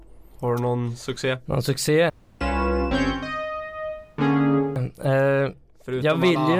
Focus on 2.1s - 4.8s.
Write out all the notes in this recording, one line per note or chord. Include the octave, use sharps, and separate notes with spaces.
C2 C#4 F4 B4 E7
G1 C4 C#4 C#5 C#6 G6
D#5
D3 A#3 C#4 G#4